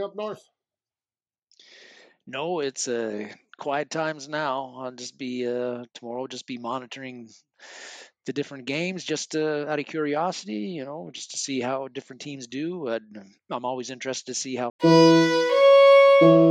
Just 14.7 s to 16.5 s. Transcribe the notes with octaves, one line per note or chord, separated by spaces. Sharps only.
E3 B4
C#5
E3